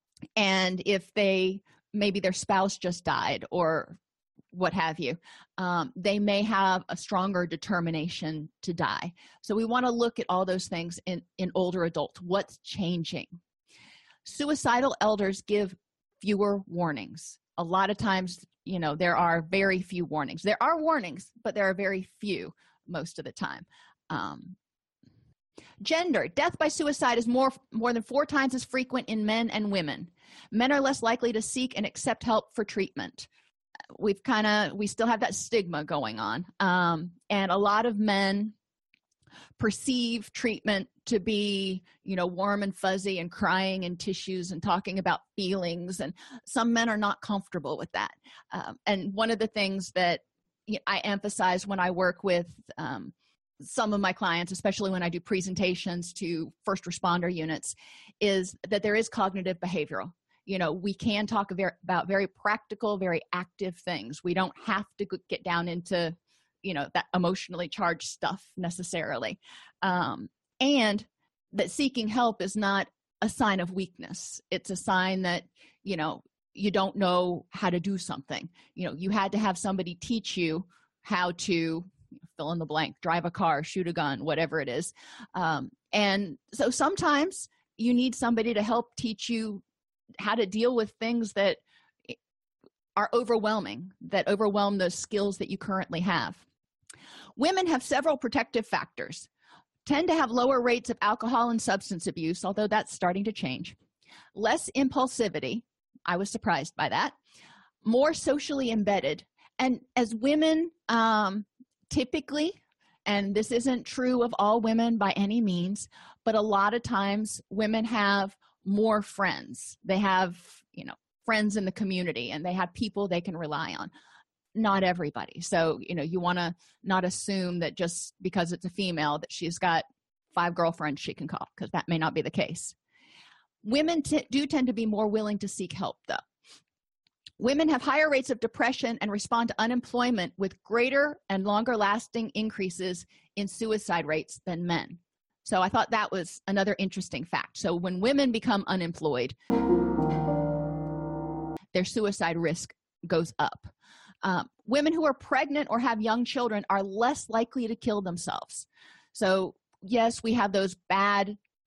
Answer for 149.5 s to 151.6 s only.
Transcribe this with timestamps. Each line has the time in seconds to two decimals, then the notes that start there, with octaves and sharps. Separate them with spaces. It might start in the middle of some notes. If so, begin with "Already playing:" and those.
Already playing: C2 A#3
149.69 F3
149.98 D#3
150.27 D4